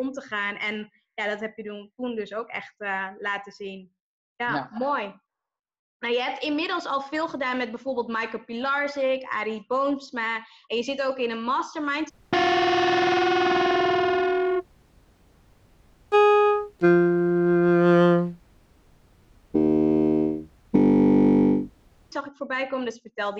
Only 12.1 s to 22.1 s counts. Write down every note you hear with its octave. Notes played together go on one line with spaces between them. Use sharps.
F4 F#4
G#4
F3
D#2
G1